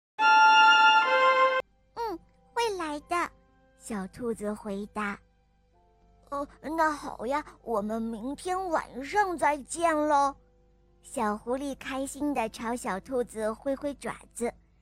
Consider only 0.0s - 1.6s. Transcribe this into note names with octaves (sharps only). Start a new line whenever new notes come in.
A5 F6
C5 C6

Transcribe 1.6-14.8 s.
？”“嗯，会来的。”小兔子回答。“哦，那好呀，我们明天晚上再见喽。”小狐狸开心地朝小兔子挥挥爪子，